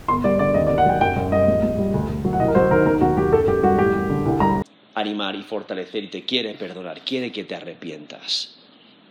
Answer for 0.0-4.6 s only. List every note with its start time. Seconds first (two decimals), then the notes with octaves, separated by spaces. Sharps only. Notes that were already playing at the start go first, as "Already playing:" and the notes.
0.08 G1 C6
0.24 G3 D5
0.39 D3 D5
0.54 D#2 D#5
0.67 D5
0.70 D#2
0.78 F#5
0.86 F#3 G5
1.01 F#2 G5
1.16 F#2
1.32 G3 D#5
1.47 A#1
1.63 A#1
1.78 G3
1.94 D2
2.08 D2
2.25 F#3
2.33 F#5
2.40 C2 D#5
2.48 A#4
2.55 F#3 C5
2.71 D#3 A#4
2.86 D#2 A#4
3.01 D#2 F#4
3.17 F#3 G4
3.32 F#2 A4
3.48 F#2 G4
3.63 G3 F#4
3.78 A1 G4
3.94 G3
4.10 D3
4.25 C2
4.40 G3 A#5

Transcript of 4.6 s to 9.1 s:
animar y fortalecer y te quiere perdonar, quiere que te arrepientas.